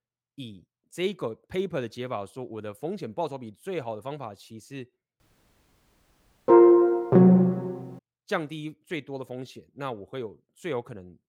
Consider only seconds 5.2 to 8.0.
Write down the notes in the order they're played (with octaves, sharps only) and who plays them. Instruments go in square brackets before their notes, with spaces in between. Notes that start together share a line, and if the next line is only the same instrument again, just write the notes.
[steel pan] F4 A#4 C5
[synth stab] C3 F#3 [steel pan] C4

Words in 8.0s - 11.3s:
降低最多的风险，那我会有最有可能。